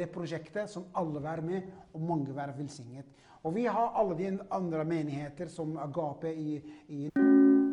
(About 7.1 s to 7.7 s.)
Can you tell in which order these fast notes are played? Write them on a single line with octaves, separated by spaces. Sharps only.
C#4 F#4 A3